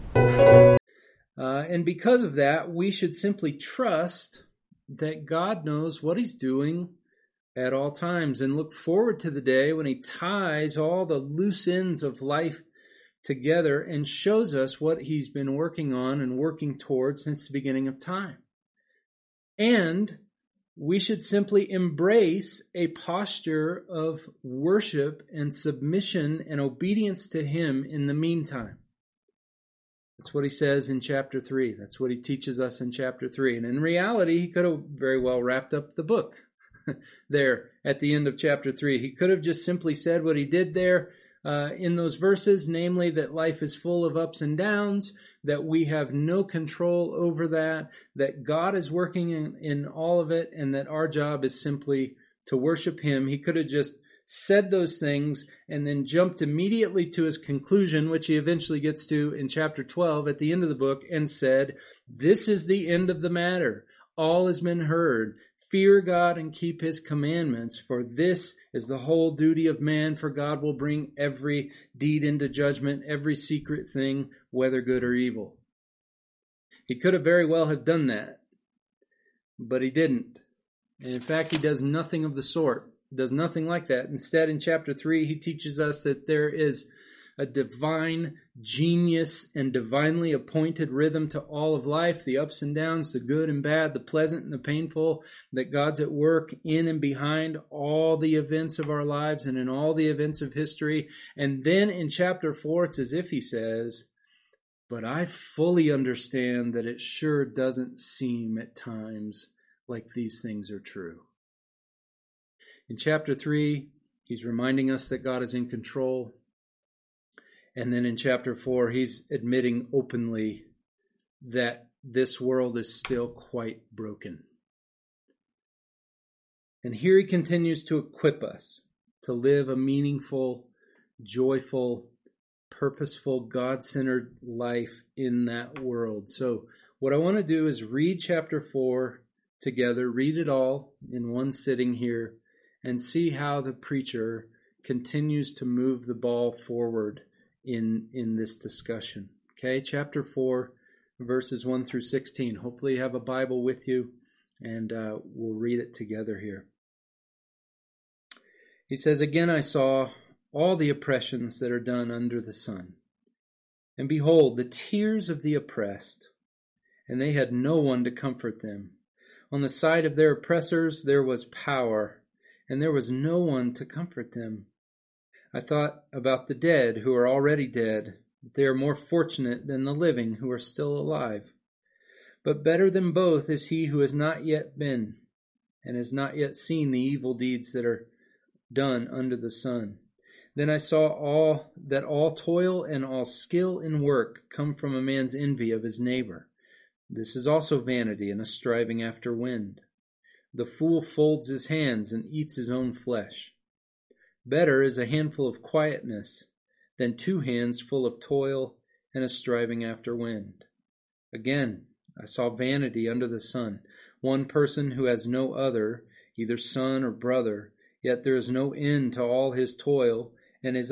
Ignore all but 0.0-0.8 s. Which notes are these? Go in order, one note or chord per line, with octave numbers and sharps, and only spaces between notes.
B2 B4
C#5
B4
B2 C#5